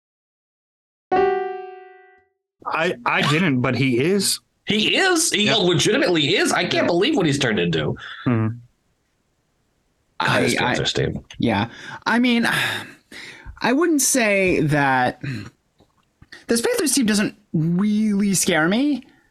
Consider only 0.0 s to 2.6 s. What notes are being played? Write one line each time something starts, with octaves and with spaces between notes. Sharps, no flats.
F#4 G4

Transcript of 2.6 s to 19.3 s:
I I didn't, but he is. He is. He legitimately is. I can't believe what he's turned into. God, his I- games. Yeah, I mean, I wouldn't say that this Panthers team doesn't really scare me,